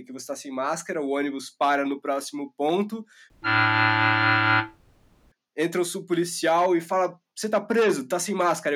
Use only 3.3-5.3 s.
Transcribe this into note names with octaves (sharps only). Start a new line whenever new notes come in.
A2 D4 F6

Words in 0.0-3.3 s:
que você está sem máscara, o ônibus para no próximo ponto,